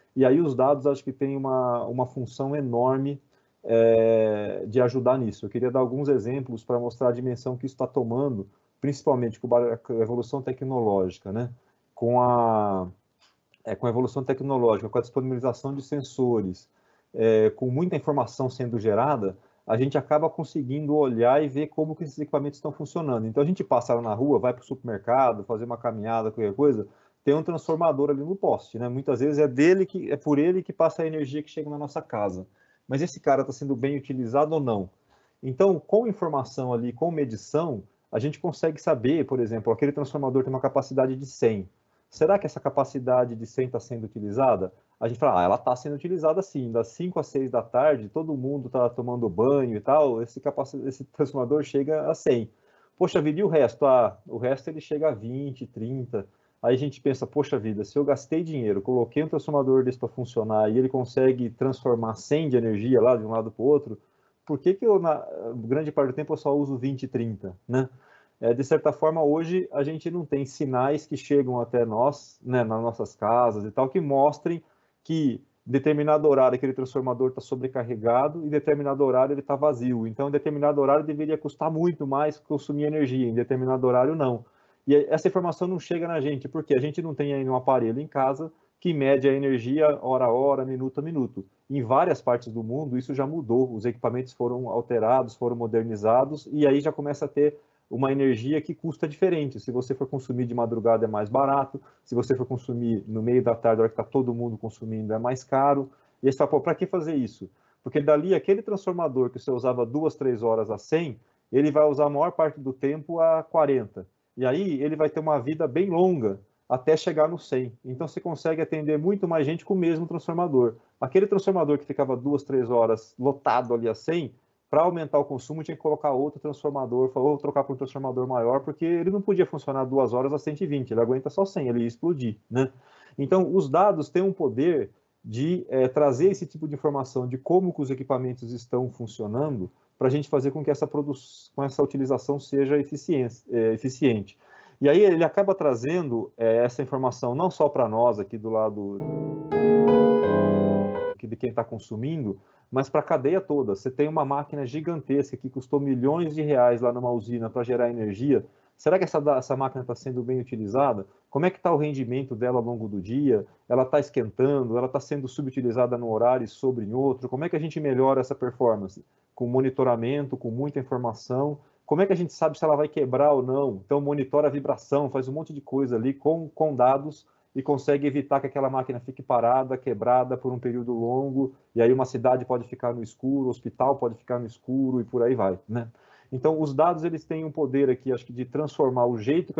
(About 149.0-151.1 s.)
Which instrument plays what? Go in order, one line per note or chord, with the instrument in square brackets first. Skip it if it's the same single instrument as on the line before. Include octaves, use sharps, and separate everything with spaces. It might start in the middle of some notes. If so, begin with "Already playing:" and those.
Already playing: [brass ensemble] C#2 C3 D#3 [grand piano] A4
[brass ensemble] D2 C3 D#3 F#3 A#3 [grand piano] G#4
[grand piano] B4
[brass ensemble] G2 E3 G3 B3 [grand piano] C5
[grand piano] B4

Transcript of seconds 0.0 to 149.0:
E aí os dados acho que têm uma, uma função enorme é, de ajudar nisso. Eu queria dar alguns exemplos para mostrar a dimensão que isso está tomando, principalmente com a evolução tecnológica, né? Com a, é, com a evolução tecnológica, com a disponibilização de sensores, é, com muita informação sendo gerada, a gente acaba conseguindo olhar e ver como que esses equipamentos estão funcionando. Então a gente passa na rua, vai para o supermercado, fazer uma caminhada, qualquer coisa, tem um transformador ali no poste, né? Muitas vezes é dele que é por ele que passa a energia que chega na nossa casa. Mas esse cara está sendo bem utilizado ou não? Então, com informação ali, com medição, a gente consegue saber, por exemplo, aquele transformador tem uma capacidade de 100. Será que essa capacidade de 100 está sendo utilizada? A gente fala, ah, ela está sendo utilizada sim, das 5 às 6 da tarde, todo mundo está tomando banho e tal, esse, esse transformador chega a 100. Poxa vida, e o resto? Ah, o resto ele chega a 20, 30. Aí a gente pensa, poxa vida, se eu gastei dinheiro, coloquei um transformador desse para funcionar e ele consegue transformar 100 de energia lá de um lado para o outro, por que, que eu, na grande parte do tempo, eu só uso 20, 30, né? É, de certa forma, hoje a gente não tem sinais que chegam até nós, né, nas nossas casas e tal, que mostrem que determinado horário aquele transformador está sobrecarregado e determinado horário ele está vazio. Então, determinado horário deveria custar muito mais consumir energia, em determinado horário não. E essa informação não chega na gente, porque a gente não tem ainda um aparelho em casa que mede a energia hora a hora, minuto a minuto. Em várias partes do mundo isso já mudou, os equipamentos foram alterados, foram modernizados, e aí já começa a ter uma energia que custa diferente. Se você for consumir de madrugada é mais barato, se você for consumir no meio da tarde, a hora que está todo mundo consumindo, é mais caro. E aí você fala, para que fazer isso? Porque dali, aquele transformador que você usava duas, três horas a 100, ele vai usar a maior parte do tempo a 40. E aí ele vai ter uma vida bem longa até chegar no 100. Então você consegue atender muito mais gente com o mesmo transformador. Aquele transformador que ficava duas, três horas lotado ali a 100, para aumentar o consumo, tinha que colocar outro transformador, ou trocar por um transformador maior, porque ele não podia funcionar duas horas a 120, ele aguenta só 100, ele ia explodir, né? Então, os dados têm um poder de é, trazer esse tipo de informação de como os equipamentos estão funcionando para a gente fazer com que essa com essa utilização seja é, eficiente. E aí ele acaba trazendo é, essa informação não só para nós aqui do lado